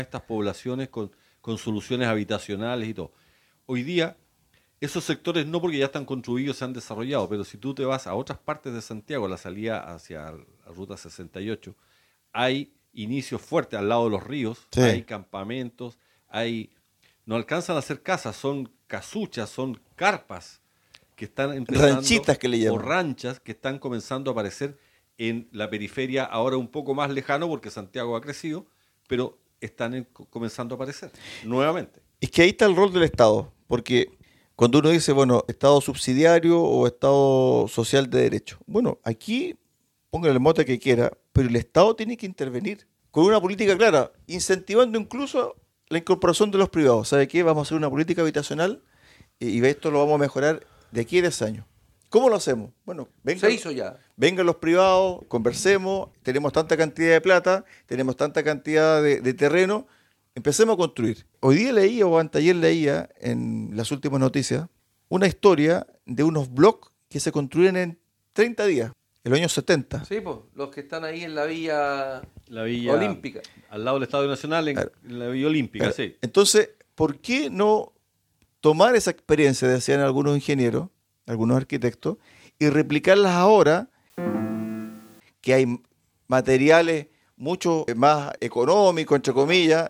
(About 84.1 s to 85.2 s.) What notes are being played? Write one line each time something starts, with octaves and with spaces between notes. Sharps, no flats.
F3
G#2
A2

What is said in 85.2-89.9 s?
que hay materiales mucho más económicos, entre comillas,